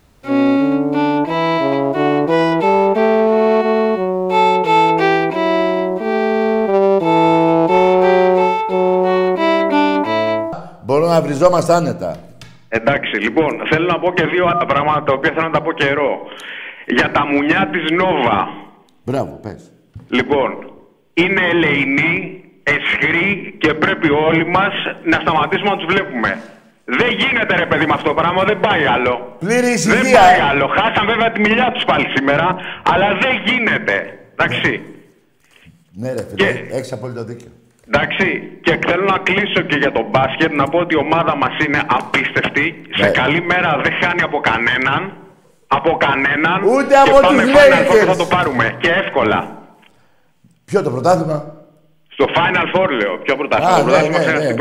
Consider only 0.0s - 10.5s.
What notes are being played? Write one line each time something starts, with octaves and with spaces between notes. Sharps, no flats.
B2 C#4
D3
D4
E3 E4
C#3
D3 F#4
E3 B4
G3 A4
A3 G4
F#4
A3
F#3
A4
E3 A4
G4
F#3 E4
A3 G4
G3
E3 A4
F#3 A4
G4
A4
F#3 A4
F#4
G3 E4
D4
A2 E4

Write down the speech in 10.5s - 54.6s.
μπορούμε να βριζόμαστε άνετα. Εντάξει, λοιπόν, θέλω να πω και δύο άλλα πράγματα τα οποία θέλω να τα πω καιρό. Για τα μουνιά της Νόβα. Μπράβο, πες. Λοιπόν, είναι ελεηνοί, εσχροί και πρέπει όλοι μας να σταματήσουμε να τους βλέπουμε. Δεν γίνεται ρε παιδί με αυτό το πράγμα, δεν πάει άλλο. Πλήρη Δεν ησυχία, πάει ε. άλλο. Χάσαν βέβαια τη μιλιά τους πάλι σήμερα, αλλά δεν γίνεται. Εντάξει. Ναι, ρε φίλε, Και- έχεις απόλυτο δίκιο. Εντάξει, και θέλω να κλείσω και για τον μπάσκετ, να πω ότι η ομάδα μας είναι απίστευτη. Σε Ναι. καλή μέρα δεν χάνει από κανέναν. Από κανέναν. Ούτε και από πάμε τους Final Four Lakers. θα το πάρουμε. Και εύκολα. Ποιο το πρωτάθλημα; Στο Final Four λέω. Ποιο πρωτάθλημα. Α, το ναι, πρωτάθλημα ναι, ξέρεις ναι, τι ναι.